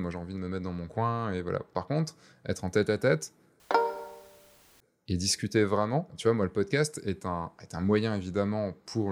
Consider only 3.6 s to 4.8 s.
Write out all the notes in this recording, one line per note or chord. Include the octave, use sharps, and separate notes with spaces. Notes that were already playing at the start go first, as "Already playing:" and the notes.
G3 A#4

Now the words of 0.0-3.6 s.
Moi, j'ai envie de me mettre dans mon coin et voilà. Par contre, être en tête à tête